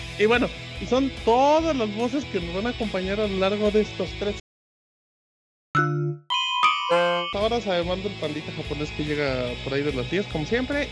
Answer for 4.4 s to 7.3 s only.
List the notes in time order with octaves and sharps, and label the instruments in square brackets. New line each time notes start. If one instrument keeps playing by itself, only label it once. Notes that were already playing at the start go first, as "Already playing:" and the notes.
[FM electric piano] D3 F4 [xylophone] E6 F#6
[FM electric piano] B5 C6 [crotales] D#7 F#7 G7
[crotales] D6 C#7 F#7 [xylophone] D#6 D7
[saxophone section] F3 C5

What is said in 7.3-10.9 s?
horas, además del pandita japonés que llega por ahí de las 10, como siempre.